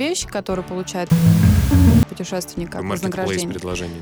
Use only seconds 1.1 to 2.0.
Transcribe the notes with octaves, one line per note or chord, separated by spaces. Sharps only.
E3
G#2
G#1 F2 G#2
C2
F2 C#4 D4
D2 A2 A3 A#3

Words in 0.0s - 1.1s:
вещь, которую получает